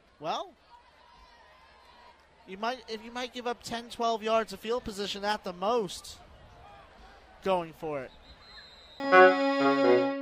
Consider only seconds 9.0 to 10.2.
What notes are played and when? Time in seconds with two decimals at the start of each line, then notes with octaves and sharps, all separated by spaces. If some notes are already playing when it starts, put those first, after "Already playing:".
Already playing: C#4
9.12 F#3
9.60 C#3
9.83 B2